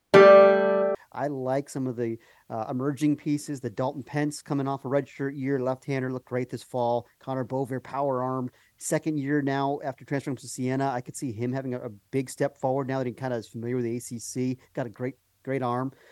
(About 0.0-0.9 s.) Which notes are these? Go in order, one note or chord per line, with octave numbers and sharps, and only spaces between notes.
G3 A3 G4